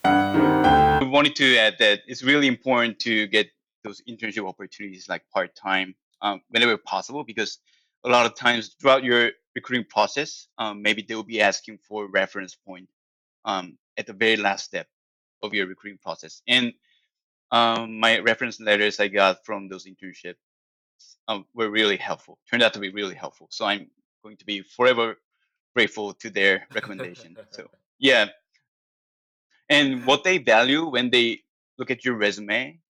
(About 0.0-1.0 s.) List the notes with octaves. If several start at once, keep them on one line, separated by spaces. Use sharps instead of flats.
G2 F#5
D#3 G3 C4
D2 G5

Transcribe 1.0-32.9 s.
wanted to add that it's really important to get those internship opportunities like part time um, whenever possible because a lot of times throughout your recruiting process, um, maybe they will be asking for reference point um, at the very last step of your recruiting process. And um, my reference letters I got from those internships um, were really helpful. Turned out to be really helpful. So I'm going to be forever grateful to their recommendation. So yeah, and what they value when they look at your resume